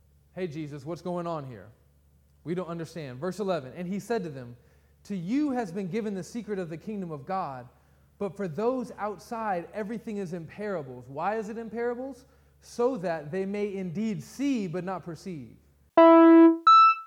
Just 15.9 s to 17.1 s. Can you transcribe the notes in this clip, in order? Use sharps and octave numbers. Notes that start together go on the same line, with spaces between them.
E4
E6